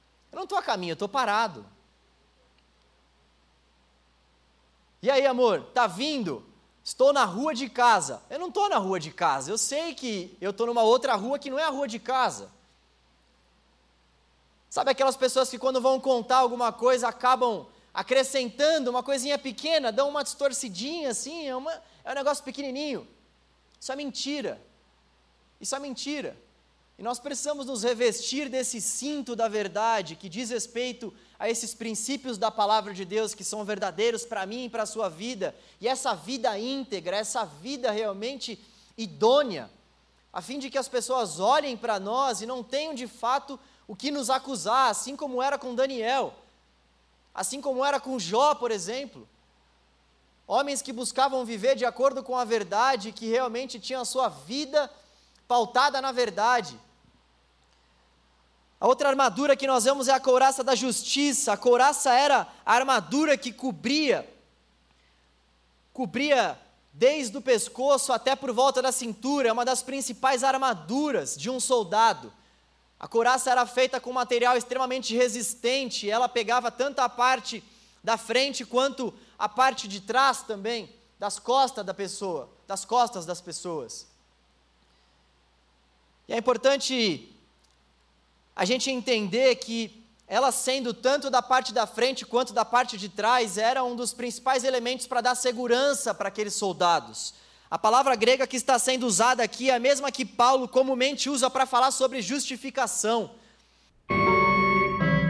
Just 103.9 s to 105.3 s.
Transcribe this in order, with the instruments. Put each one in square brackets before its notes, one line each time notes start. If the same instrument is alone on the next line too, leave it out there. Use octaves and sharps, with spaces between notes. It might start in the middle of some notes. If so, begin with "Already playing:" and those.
[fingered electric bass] G#1 E2 A#2 [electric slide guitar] G3 [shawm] C#6
[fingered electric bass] G1 C#2 F#3 [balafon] F#4 A4 A#5
[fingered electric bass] C2 [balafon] D#3 E3 F#3 [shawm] E4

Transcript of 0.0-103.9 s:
Eu não estou a caminho, eu estou parado. E aí, amor, tá vindo? Estou na rua de casa. Eu não estou na rua de casa. Eu sei que eu estou numa outra rua que não é a rua de casa. Sabe aquelas pessoas que, quando vão contar alguma coisa, acabam acrescentando uma coisinha pequena, dão uma distorcidinha assim, é, uma, é um negócio pequenininho. Isso é mentira. Isso é mentira. E nós precisamos nos revestir desse cinto da verdade que diz respeito a esses princípios da palavra de Deus que são verdadeiros para mim e para a sua vida, e essa vida íntegra, essa vida realmente idônea, a fim de que as pessoas olhem para nós e não tenham de fato o que nos acusar, assim como era com Daniel, assim como era com Jó, por exemplo. Homens que buscavam viver de acordo com a verdade, que realmente tinham a sua vida pautada na verdade. A outra armadura que nós vemos é a couraça da justiça. A couraça era a armadura que cobria cobria desde o pescoço até por volta da cintura, é uma das principais armaduras de um soldado. A couraça era feita com material extremamente resistente, ela pegava tanto a parte da frente quanto a parte de trás também, das costas da pessoa, das costas das pessoas. E é importante a gente entender que ela sendo tanto da parte da frente quanto da parte de trás, era um dos principais elementos para dar segurança para aqueles soldados. A palavra grega que está sendo usada aqui é a mesma que Paulo comumente usa para falar sobre justificação.